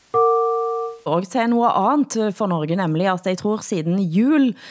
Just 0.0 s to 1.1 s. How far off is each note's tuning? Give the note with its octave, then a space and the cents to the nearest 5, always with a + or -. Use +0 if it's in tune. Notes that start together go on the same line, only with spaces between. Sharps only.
A#4 -30 F#5 -10 D6 +0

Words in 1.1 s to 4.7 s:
også til noget andet øh, for Norge, nemlig at jeg tror siden jul,